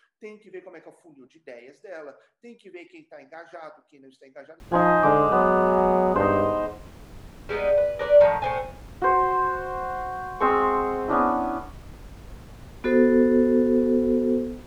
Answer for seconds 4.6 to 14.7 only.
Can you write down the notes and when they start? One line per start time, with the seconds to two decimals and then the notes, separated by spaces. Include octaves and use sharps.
4.72 F3 D#4 C5 G#5
5.03 D3 G#3 D6
5.32 F#3 B3
6.16 G2 D#4 C5
7.49 G3 G#3 B3 D#4
7.78 B4
7.99 A#4 B4 C#5 D5
8.20 A2 D#3 F3 A#5
8.42 A2 C5 G#5
9.02 F#4 C5
10.40 G#3 C4 C5 C#6
11.08 B3 C#4 D4 E4
12.84 B3 F#4 A4 C5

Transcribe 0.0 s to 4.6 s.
tenho que ver como é que é o funil de ideias dela, tem que ver quem está engajado, quem não está engajado.